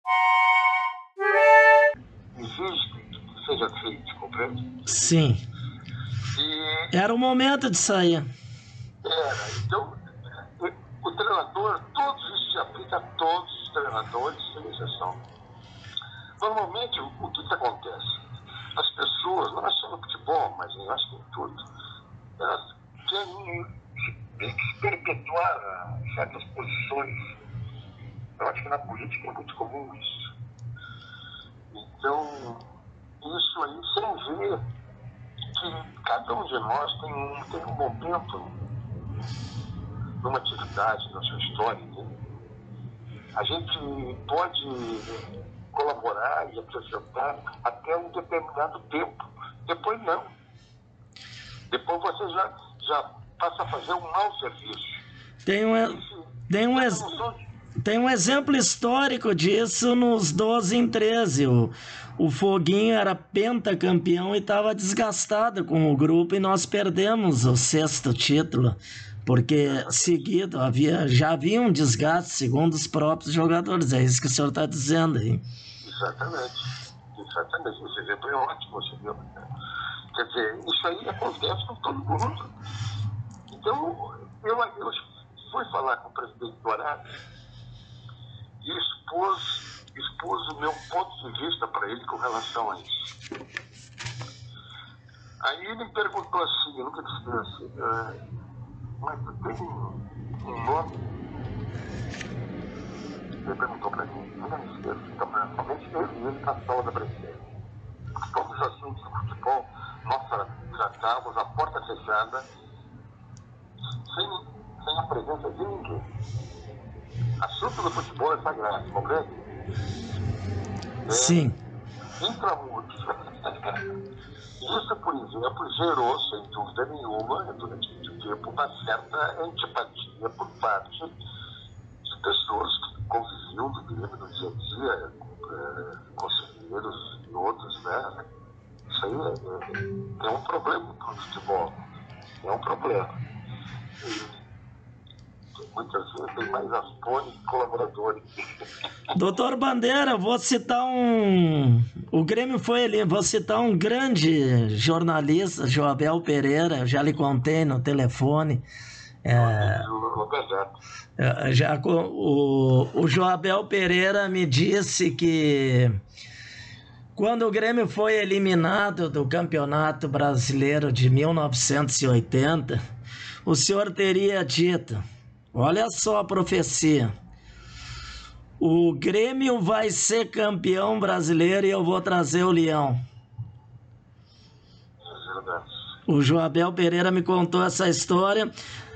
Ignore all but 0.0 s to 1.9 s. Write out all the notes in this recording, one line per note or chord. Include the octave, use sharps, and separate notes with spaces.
F#5 A#5 C6
G4 G#4
A4 D5 A5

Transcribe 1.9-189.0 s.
exige seja feito, compreende? Sim. E... Era o momento de sair. Era. Então, o treinador, todos isso se aplica a todos os treinadores, sem exceção. Normalmente, o que, que acontece? As pessoas, não é só no futebol, mas eu acho que em tudo, elas querem perpetuar certas posições. Eu acho que na política é muito comum isso. Então, isso aí sem ver que cada um de nós tem um, tem um momento numa atividade, na sua história, né? a gente pode colaborar e acrescentar até um determinado tempo. Depois não. Depois você já, já passa a fazer um mau serviço. Tem um, tem um, ex, tem um exemplo histórico disso nos 12 em 13. O, o Foguinho era pentacampeão e estava desgastado com o grupo e nós perdemos o sexto título porque seguido havia já havia um desgaste segundo os próprios jogadores é isso que o senhor está dizendo aí exatamente exatamente esse exemplo é ótimo você viu quer dizer isso aí acontece com todo mundo então eu, eu fui falar com o presidente Dourado e expus expus o meu ponto de vista para ele com relação a isso aí ele me perguntou assim eu nunca disse assim é, mas tu tem um nome? Ele perguntou para mim, somente eu e ele na sala da presidência. Todos os assuntos do futebol, nós tratávamos a porta fechada, sem, sem a presença de ninguém. Assunto do futebol é sagrado, compreende? É, Sim. Intramuros. Isso, por exemplo, gerou, sem dúvida nenhuma, durante muito tempo, uma certa antipatia por parte de pessoas que conviviam no Grêmio no dia a dia, é, conselheiros e outros, né? Isso aí é, é, é um problema para o futebol. É um problema. Muitas vezes tem mais aspone que colaboradores. Doutor Bandeira, vou citar um. O Grêmio foi ali, vou citar um grande jornalista, Joabel Pereira, já lhe contei no telefone. É, é, já, o, o Joabel Pereira me disse que quando o Grêmio foi eliminado do Campeonato Brasileiro de 1980, o senhor teria dito Olha só a profecia. O Grêmio vai ser campeão brasileiro e eu vou trazer o Leão. O Joabel Pereira me contou essa história.